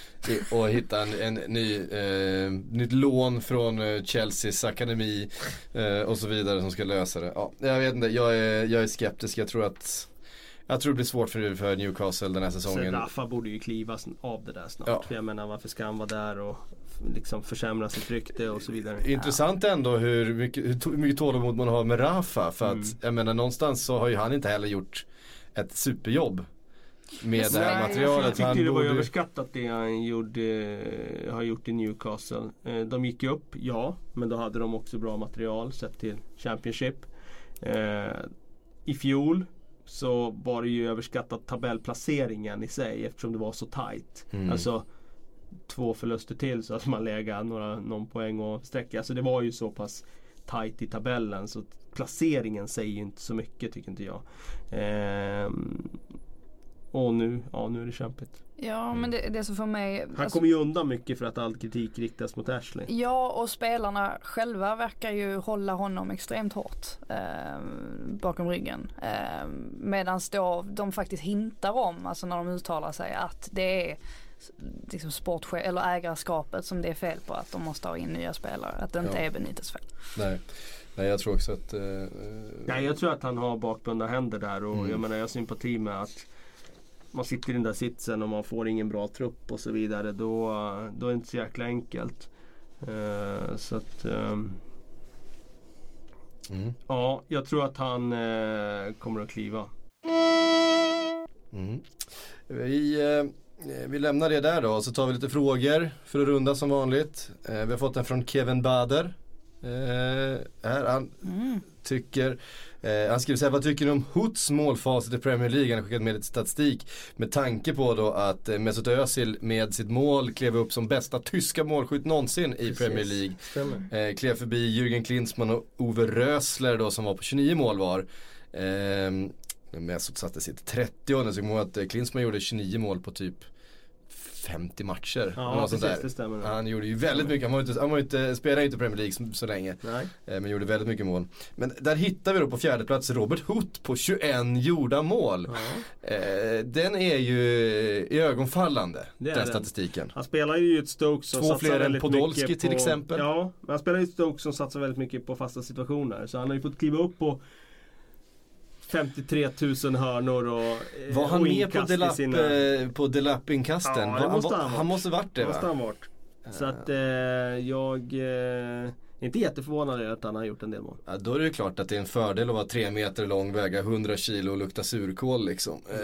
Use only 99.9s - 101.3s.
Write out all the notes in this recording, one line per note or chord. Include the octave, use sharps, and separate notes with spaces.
E4 E5